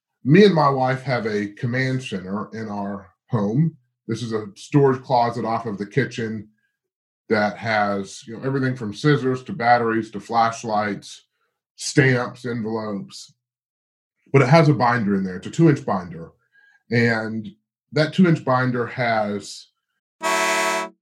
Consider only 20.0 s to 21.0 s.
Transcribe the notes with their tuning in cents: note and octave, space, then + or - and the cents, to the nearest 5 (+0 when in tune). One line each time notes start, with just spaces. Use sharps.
F#3 +5 A3 +15 E4 -15